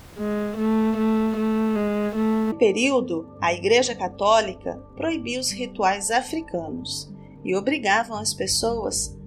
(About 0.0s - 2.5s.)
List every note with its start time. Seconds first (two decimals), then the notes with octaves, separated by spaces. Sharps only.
0.18 G#3
0.57 A3
0.97 A3
1.37 A3
1.76 G#3
2.16 A3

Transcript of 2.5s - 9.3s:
período, a Igreja Católica proibia os rituais africanos e obrigavam as pessoas